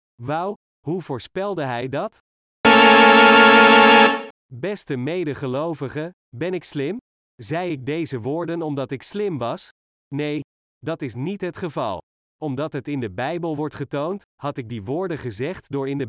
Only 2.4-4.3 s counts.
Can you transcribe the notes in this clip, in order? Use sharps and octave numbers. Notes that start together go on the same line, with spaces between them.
A3 A#3 C#4 A4 G#5 F6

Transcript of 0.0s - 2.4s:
Wauw, hoe voorspelde hij dat?